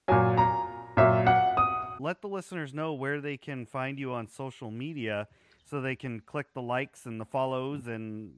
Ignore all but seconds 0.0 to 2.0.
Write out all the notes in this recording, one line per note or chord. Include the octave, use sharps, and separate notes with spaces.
A#2 F#3 G#5
A#5
A#2 F#3 E5
F#5
D#6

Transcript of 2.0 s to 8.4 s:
let the listeners know where they can find you on social media, so they can click the likes and the follows and